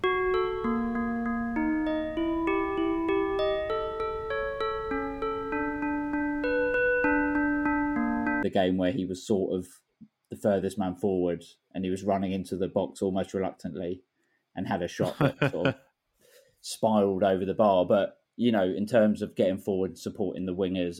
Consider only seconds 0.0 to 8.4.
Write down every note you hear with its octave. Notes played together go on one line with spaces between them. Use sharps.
F#4
A4
A#3
A#3
A#3
D#4
D#5
E4
G4
E4
G4
D#5
A4
A4
C#5
A4
C#4
A4
D4
D4
D4
B4
B4
D4
D4
D4
A#3
D4